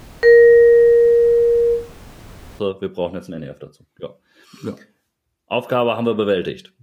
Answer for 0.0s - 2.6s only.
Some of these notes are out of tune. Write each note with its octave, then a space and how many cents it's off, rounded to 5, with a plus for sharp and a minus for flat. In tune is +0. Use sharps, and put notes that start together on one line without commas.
A#4 +15